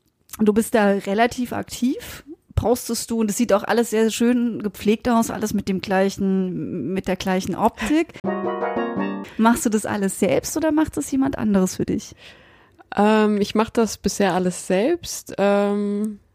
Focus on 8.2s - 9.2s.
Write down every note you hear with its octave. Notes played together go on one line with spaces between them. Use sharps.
G3 F4 F#4 C#5 D#5 A#5
F4 F#4 A#4 D#5 B5
A#4 B4 D#5 F5 F#5 G#5
A#3 C4 F4 A#4 C#5 A#5
G3 D4 C#5 A5 A#5